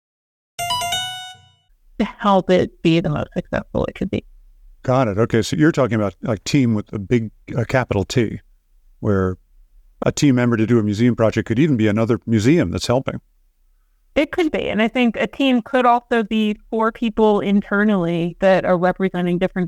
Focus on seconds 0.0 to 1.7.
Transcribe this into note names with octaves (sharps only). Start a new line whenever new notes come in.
F5
B5
F5
F#5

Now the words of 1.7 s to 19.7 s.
to help it be the most successful it could be. Got it. Okay, so you're talking about a team with a big a capital T where a team member to do a museum project could even be another museum that's helping. It could be. And I think a team could also be four people internally that are representing different